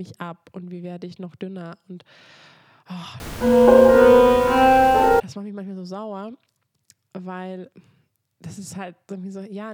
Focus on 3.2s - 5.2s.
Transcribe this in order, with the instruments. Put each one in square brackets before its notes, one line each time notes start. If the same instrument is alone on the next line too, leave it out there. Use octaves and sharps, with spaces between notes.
[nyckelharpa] A#3 [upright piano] B4
[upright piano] C5
A#4
[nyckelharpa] B3 [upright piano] B4
[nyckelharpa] C4
[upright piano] A4
A#4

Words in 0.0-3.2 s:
ich ab und wie werde ich noch dünner und oh,